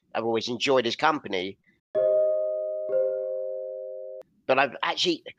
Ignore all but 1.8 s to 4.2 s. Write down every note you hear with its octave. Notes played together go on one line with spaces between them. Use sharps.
G4 C5 D#5
G4 C5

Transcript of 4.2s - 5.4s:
But I've actually,